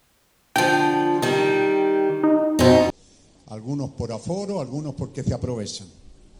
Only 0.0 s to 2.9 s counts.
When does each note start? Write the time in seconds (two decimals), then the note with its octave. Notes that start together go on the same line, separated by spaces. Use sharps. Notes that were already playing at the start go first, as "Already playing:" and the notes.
0.56 D3 F3 G5
1.22 D#3 G3
2.23 D#4
2.59 F2 B2 C4 D#4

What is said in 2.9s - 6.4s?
Algunos por aforo, algunos porque se aprovechan